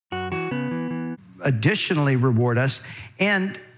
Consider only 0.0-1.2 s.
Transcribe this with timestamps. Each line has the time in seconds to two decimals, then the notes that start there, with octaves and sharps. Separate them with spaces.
0.12 F#2 F#4
0.32 E3 F#4
0.51 C#3 B3
0.71 E3
0.91 E3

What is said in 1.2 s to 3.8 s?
additionally reward us. And